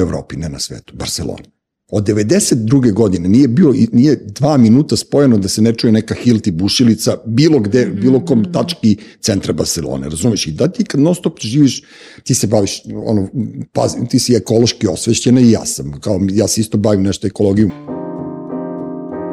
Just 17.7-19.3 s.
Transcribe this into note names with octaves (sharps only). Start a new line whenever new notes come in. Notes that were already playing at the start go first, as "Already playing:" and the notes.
Already playing: D3
F3 C4 D#4 G4
D3
F3 C4 D#4 G4
D3
F3 C4 D#4 G4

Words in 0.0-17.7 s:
Evropi, ne na svetu, Barcelona. Od 92. godine nije bio i- nije dva minuta spojeno da se ne čuje neka hilti bušilica bilo gde, bilo kom tački centra Barcelone, razumeš? I da ti kad non stop živiš, ti se baviš, ono, pazi, ti si ekološki osvešćena i ja sam, kao ja se isto bavim nešto ekologijom